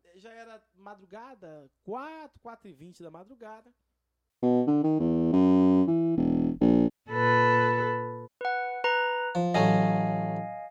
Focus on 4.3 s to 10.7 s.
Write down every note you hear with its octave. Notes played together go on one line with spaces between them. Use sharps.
B2
D3
D#3
E2
F#2
E3
E1
A#1
A#2 A4 B4
B4 F#5
B4 A#5
F3
A1 F#3 A3 D#5 F5 G#5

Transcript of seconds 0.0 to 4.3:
já era madrugada, 4, 4 e 20 da madrugada.